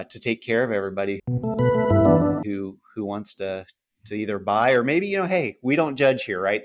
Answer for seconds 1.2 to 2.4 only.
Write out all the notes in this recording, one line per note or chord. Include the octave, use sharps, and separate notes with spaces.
B2
A3
B2 B4
A3
G2 E4
E3 B3 D4
D4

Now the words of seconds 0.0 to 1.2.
to take care of everybody